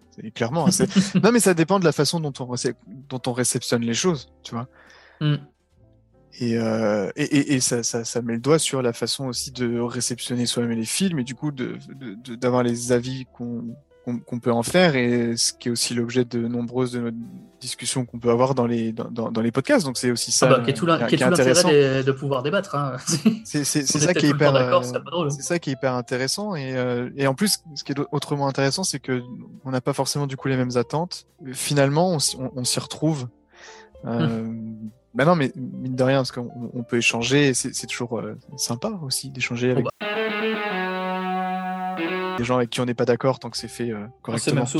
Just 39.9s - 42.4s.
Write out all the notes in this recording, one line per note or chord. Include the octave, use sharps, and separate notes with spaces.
G#3
A3
G#3
A3
G#3
F#3
E3
F#3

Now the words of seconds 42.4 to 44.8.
des gens avec qui on n'est pas d'accord tant que c'est fait euh, correctement